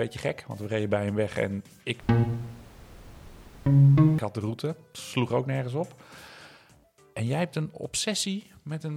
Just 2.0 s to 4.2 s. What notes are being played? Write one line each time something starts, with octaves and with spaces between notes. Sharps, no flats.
A#2
C#3
D#3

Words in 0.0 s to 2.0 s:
beetje gek, want we reden bij hem weg en ik